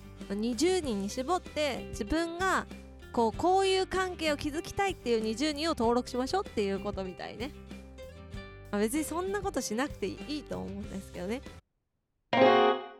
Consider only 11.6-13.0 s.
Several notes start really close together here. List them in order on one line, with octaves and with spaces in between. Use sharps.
A#3 C4 G#4 F#4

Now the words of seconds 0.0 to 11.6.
20人に絞って自分が こうこういう関係を築きたいっていう20人を登録しましょうっていうことみたいね、まあ、別にそんなことしなくていいと思うんですけどね。